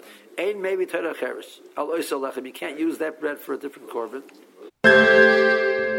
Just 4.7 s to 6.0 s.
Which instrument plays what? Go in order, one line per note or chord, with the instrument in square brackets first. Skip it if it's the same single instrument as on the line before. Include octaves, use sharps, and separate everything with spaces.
[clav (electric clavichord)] A3 [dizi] G4 [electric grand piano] C5 G6 G#6